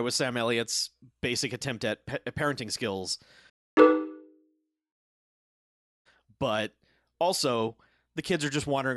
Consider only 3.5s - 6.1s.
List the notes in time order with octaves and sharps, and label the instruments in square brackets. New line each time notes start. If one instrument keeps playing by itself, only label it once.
[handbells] D#4 G4 A4 B4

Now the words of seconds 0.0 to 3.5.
with Sam Elliott's basic attempt at pa- parenting skills.